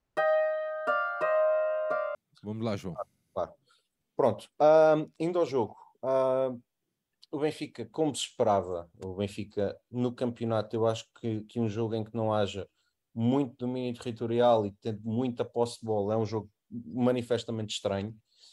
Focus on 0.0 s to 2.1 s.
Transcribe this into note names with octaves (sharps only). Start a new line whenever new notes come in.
D#5 G5
D5 F5
C5 D#5
D5 F5